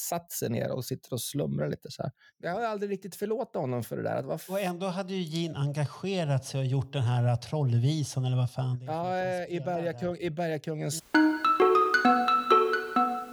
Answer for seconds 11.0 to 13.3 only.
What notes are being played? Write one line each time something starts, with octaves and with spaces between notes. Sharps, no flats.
D#4 F#6
E6
F#4 A4
D#6
F#6
B3 E6
E6
F#4 A4 E6
F#6
B3 E6